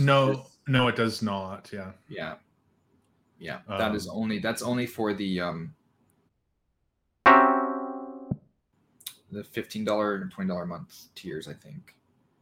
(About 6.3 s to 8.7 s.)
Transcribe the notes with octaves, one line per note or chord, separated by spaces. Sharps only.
C4 C#4 F#4 G4 E5 A#5